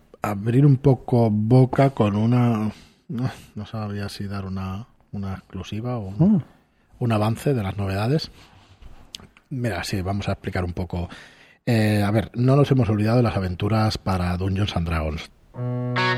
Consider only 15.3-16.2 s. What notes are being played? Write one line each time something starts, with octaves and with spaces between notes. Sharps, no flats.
B2
F#3